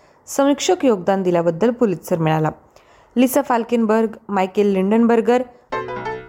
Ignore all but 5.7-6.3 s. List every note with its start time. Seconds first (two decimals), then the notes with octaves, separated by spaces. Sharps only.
5.72 B2 A4 C5
5.88 B4
5.96 B1
6.05 A4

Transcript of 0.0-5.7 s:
समीक्षक योगदान दिल्याबद्दल पुलित्सर मिळाला. लिसा फाल्किनबर्ग मायकेल लिंडनबर्गर